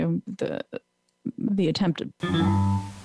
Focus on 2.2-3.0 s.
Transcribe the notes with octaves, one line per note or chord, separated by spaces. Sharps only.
F3
F#2
E3
F#2
G2